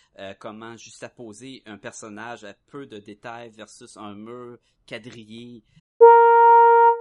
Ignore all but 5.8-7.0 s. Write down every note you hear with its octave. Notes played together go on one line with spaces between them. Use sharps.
A#4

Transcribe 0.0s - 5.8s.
euh, comment juxtaposer un personnage à peu de détails versus un mur quadrillé,